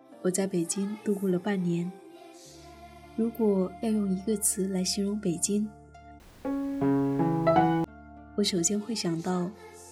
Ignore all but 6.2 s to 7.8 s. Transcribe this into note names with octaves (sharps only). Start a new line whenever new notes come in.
C#4
C#3
E3
E5
E3 F#5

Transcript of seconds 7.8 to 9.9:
我首先会想到